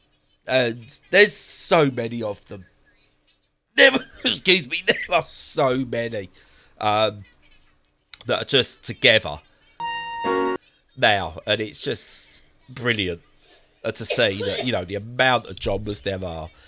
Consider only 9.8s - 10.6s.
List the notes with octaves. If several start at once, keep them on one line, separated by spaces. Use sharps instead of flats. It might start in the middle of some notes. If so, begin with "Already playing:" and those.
Already playing: E3 A#5
A#3 C#4 F#4 A#4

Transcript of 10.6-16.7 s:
now, and it's just brilliant uh, to see that you know the amount of genres there are.